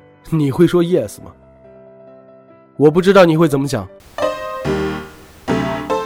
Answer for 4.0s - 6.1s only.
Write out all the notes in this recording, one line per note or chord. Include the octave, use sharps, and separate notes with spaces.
D5
C5 D#5
D#2 D#3 G3
D2 C3 F#3 A3
A4 C5